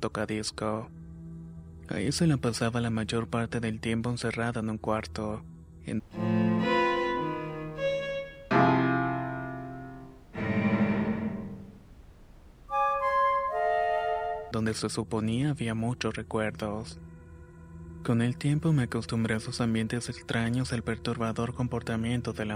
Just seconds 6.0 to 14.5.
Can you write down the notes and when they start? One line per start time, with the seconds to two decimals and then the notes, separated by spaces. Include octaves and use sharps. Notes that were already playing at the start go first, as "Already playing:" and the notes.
6.13 A2 F3
6.60 C4 F4 B4
7.14 D#3
7.77 C#5
8.51 C3 F3 E4 F4 G#4
10.34 F#2 A2 C3 D#3 G3 G#3
12.69 C#5 G#5 D6
13.00 C#5 C6
13.51 A4 D#5 F5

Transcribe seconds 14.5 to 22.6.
donde se suponía había muchos recuerdos. Con el tiempo me acostumbré a sus ambientes extraños al perturbador comportamiento de la